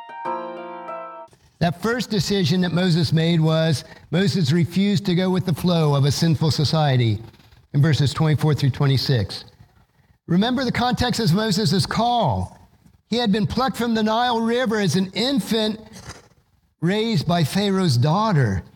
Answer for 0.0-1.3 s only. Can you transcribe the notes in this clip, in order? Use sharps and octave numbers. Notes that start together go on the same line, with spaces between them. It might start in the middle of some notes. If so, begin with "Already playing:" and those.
Already playing: F5 A#5
G5
F3 A#3 E4 G5
F5
E5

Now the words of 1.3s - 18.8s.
That first decision that Moses made was Moses refused to go with the flow of a sinful society in verses 24 through 26. Remember the context of Moses' call. He had been plucked from the Nile River as an infant raised by Pharaoh's daughter.